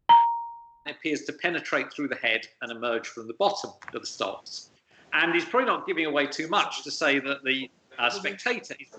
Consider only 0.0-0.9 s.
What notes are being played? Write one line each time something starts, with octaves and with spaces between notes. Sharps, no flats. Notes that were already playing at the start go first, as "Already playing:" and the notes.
A#5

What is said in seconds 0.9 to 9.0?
It appears to penetrate through the head and emerge from the bottom of the stops. And he's probably not giving away too much to say that the uh, spectator is